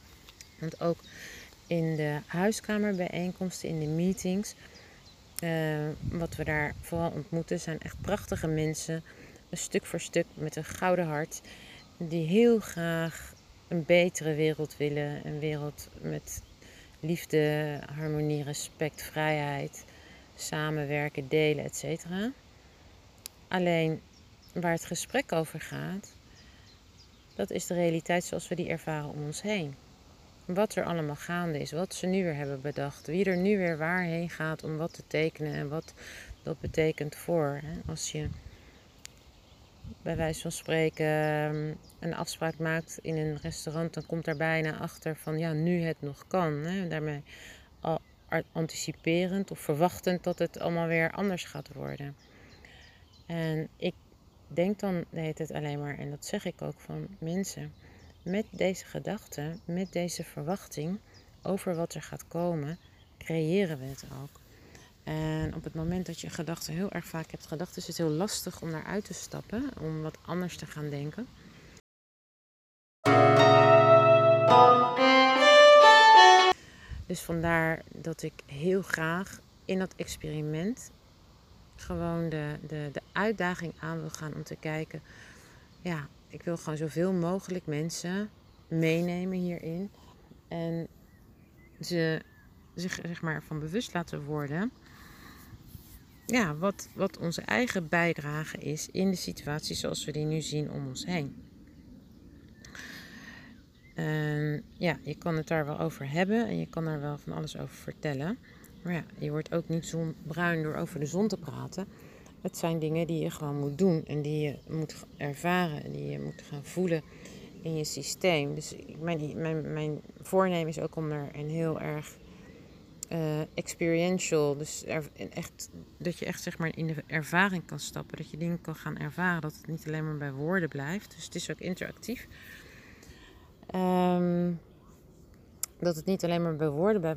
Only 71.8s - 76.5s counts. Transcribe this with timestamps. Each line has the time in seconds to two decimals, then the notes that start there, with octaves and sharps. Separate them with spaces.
73.06 A#2 C#3 F#4 E5
73.36 F#4 D#5 A#5
74.48 F3 B3
74.97 C4
75.38 D5
75.82 A4
76.16 F#4